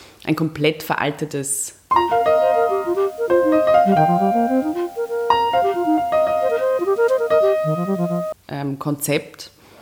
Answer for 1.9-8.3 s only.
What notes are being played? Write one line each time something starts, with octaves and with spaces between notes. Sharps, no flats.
C6
F4 A#5
A#4 F5
A#4 D#5
C5
A#4
G4
F4
G4
A#4
F4 C5
D#4
D#5
D#5
F5
G3
F5
D#3 G5
F3
G3
A#3
C4
D#4
F4
A#4
A#4
A#5
C5 F5
G4
F4
D#4
F5
D#5
D#5
C5
A#4
C5
F4
G4
A#4
C5
A#4
A#4 D#5
G4
D#3
F3
G3
F3
F3